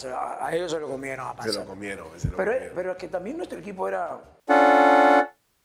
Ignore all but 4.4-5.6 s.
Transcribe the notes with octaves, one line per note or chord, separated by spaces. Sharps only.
C#4 D4 F4 A4 F#5